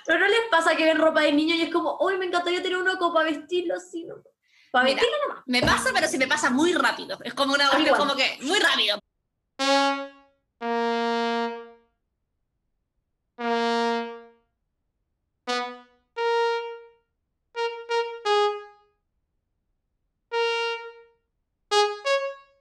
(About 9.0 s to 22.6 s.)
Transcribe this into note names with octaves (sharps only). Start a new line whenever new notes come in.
C#4
A#3
A#3
B3
A#4
A#4
A#4
G#4
A#4
G#4
C#5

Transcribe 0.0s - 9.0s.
Pero no les pasa que ven ropa de niño y es como, hoy me encantaría tener uno como para vestirlo así, ¿no? Para Mira. vestirlo nomás. Me pasa, pero se me pasa muy rápido. Es como una cuestión como que muy rápido.